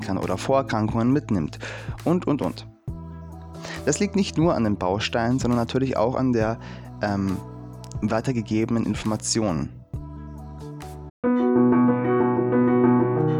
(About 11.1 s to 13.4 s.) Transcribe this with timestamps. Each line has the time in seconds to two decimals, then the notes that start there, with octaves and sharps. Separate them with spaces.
11.24 B3
11.39 F#4
11.55 B2
11.72 B2
11.88 B3
12.04 F#4
12.20 B2
12.36 B2
12.52 B3
12.67 F#4
12.83 B2
13.00 B2
13.16 D#3